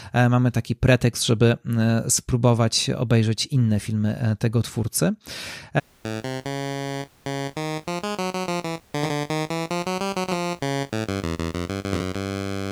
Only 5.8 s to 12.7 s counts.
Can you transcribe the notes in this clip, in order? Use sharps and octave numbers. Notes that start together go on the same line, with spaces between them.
A2
C3
C#3
C#3
D#3
F3
G#3
F#3
F#3
F3
E3
D3
D#3
D3
D#3
E3
F3
F#3
G3
F#3
F#3
F3
C#3
A2
G2
E2
E2
F2
G2
G2
F2
F#2
G2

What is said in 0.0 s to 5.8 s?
e, mamy taki pretekst, żeby spróbować obejrzeć inne filmy tego twórcy.